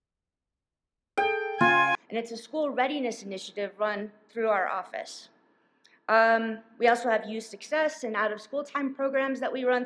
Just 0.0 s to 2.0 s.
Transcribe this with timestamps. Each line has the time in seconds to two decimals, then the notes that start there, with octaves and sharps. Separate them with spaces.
1.17 G#4 A4 G5
1.61 C#3 F4 G#5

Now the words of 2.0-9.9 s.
And it's a school readiness initiative run through our office. Um, we also have youth success and out of school time programs that we run